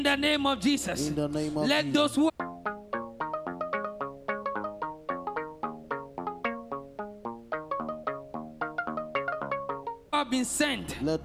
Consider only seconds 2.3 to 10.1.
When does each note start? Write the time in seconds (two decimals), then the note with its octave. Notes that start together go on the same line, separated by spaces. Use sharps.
2.40 F2 F4
2.66 G#3 G#4
2.93 A#2 C#5
3.20 D#3 A#4
3.33 D#5
3.47 F2
3.61 D#5
3.73 G#3 C#5
3.84 D#5
4.01 C#3
4.28 G#3 C#5
4.46 C#5
4.55 G#2
4.64 D#5
4.82 D#3 A#4
5.09 F2 C#5
5.27 G#4
5.36 D#3 A#4
5.63 D#2 G#4
5.91 C#3 A#4
6.18 F2
6.27 G#4
6.44 A#3 C#5
6.72 C#3
6.99 G#3
7.25 A#2
7.52 D#3 D#5
7.71 C#5
7.80 D#2
7.89 D#5
8.07 C#3 D#5
8.34 D#2
8.61 D#3 F5
8.78 F5
8.87 D#2
8.97 D#5
9.15 C#3 C#5
9.28 F5
9.32 D#5
9.41 C#2
9.51 C#5
9.69 C#3 A#4
9.87 A#4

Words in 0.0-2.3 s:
the name of Jesus, In the name of let Jesus. those who